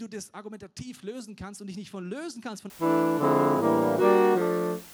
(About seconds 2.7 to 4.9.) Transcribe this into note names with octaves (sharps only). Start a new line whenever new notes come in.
E3 A3 D4
D3 F3 G#3 C4 E4
A2 E3 G3 A#3 D4
G3 A#3 D4 F#4
F3 A3 D4